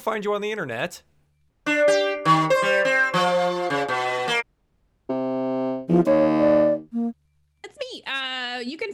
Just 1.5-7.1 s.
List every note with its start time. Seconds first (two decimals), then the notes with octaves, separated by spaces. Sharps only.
1.66 D4
1.88 G4
2.25 D#3
2.50 C5
2.62 G3
2.85 C4
3.14 F3
3.70 C#3
3.88 B2
4.28 A#3
5.09 C3
5.89 E2 F3
6.06 D#2 C#5
6.40 D5
6.93 A#3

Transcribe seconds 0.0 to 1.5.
find you on the internet?